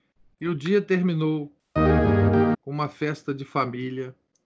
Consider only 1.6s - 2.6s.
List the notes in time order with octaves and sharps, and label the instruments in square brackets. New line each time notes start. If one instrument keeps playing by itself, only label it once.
[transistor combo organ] D#2 D#3 A#3 D#5
G4
G#4
G2 D#3 A#3
D#3 A#3 G4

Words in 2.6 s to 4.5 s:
com uma festa de família